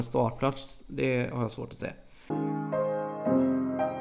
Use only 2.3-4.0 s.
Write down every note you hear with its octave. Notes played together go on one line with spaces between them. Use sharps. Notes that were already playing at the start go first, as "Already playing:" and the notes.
Already playing: D#3 G#3 C#4 F4 G#4
C5 D#5
F2 C3 G3 C4 C5 D#5
D#5 G5